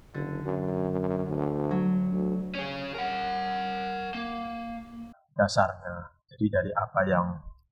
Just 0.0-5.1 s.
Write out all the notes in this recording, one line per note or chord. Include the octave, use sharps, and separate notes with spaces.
F#1 D3
F#2
D2
F#3
D2
C#4 G#4
A#4 F#5
A#3